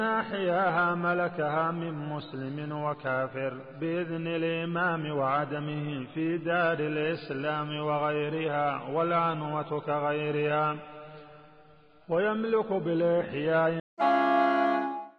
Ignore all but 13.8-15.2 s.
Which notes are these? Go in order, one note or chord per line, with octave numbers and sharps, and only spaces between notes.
G#3 C#4 D4 E4 F4 F5